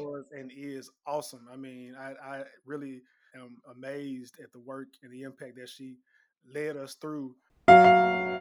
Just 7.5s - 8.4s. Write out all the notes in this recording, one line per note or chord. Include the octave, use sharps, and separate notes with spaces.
F#3 F5
F5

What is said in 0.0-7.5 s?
was and is awesome. I mean, I, I really am amazed at the work and the impact that she led us through